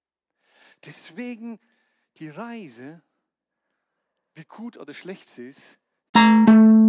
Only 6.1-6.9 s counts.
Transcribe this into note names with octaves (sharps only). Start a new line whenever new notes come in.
A3 A#5
A3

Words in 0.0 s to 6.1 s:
Deswegen die Reise, wie gut oder schlecht sie ist,